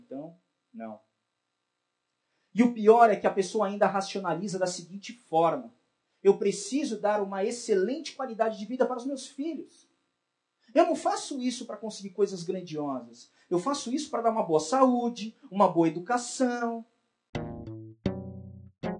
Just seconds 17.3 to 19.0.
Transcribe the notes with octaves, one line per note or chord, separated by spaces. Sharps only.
D#1 G#1 A#2 D#3
A2
F#2 B2 F#3 G3
D#1 F3 F#3 G#3